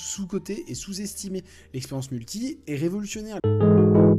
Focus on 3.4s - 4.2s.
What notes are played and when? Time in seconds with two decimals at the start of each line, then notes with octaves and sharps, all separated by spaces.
3.44 G#2 A4
3.61 E3 G#3 G#4
3.78 G#2 F#4
3.95 E3 G#3 E4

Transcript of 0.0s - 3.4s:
sous-cotée et sous-estimée. L'expérience multi est révolutionnaire.